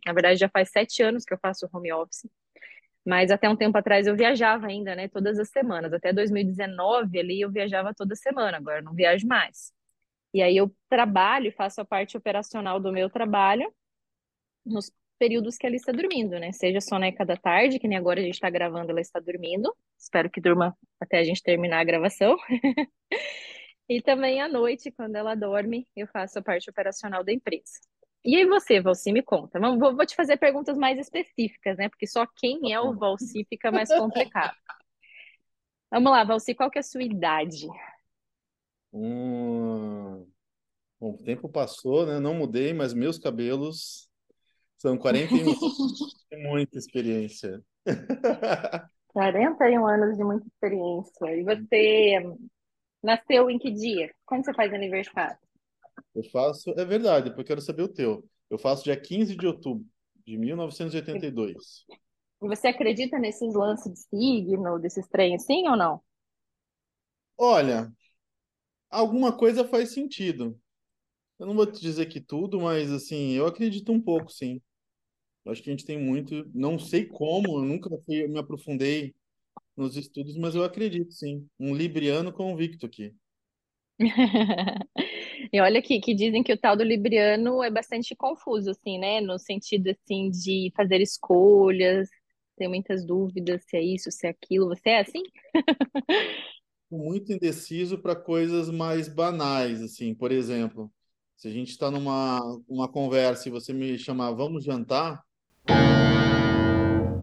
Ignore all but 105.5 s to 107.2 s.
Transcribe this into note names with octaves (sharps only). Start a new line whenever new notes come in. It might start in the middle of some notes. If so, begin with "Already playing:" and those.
E1 D#2 C#3 E4 A4 G#5
F#1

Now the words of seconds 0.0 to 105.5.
Na verdade, já faz sete anos que eu faço home office. Mas até um tempo atrás eu viajava ainda, né? Todas as semanas. Até 2019 ali eu viajava toda semana, agora eu não viajo mais. E aí eu trabalho e faço a parte operacional do meu trabalho nos períodos que ela está dormindo, né? Seja soneca da tarde, que nem agora a gente está gravando, ela está dormindo. Espero que durma até a gente terminar a gravação. e também à noite, quando ela dorme, eu faço a parte operacional da empresa. E aí você, Valci, me conta. Vamos, vou, vou te fazer perguntas mais específicas, né? Porque só quem é o Valci fica mais complicado. Vamos lá, Valci, qual que é a sua idade? Hum... Bom, o tempo passou, né? Não mudei, mas meus cabelos são 41 anos de muita experiência. 41 anos de muita experiência. E você nasceu em que dia? Quando você faz aniversário? Eu faço, é verdade, porque eu quero saber o teu. Eu faço dia 15 de outubro de 1982. E você acredita nesses lances de signo, desses trem assim ou não? Olha, alguma coisa faz sentido. Eu não vou te dizer que tudo, mas assim, eu acredito um pouco, sim. Eu acho que a gente tem muito, não sei como, eu nunca fui, me aprofundei nos estudos, mas eu acredito, sim. Um libriano convicto aqui. E olha aqui, que dizem que o tal do libriano é bastante confuso, assim, né? No sentido, assim, de fazer escolhas, tem muitas dúvidas se é isso, se é aquilo. Você é assim? Muito indeciso para coisas mais banais, assim, por exemplo, se a gente está numa uma conversa e você me chamar, vamos jantar,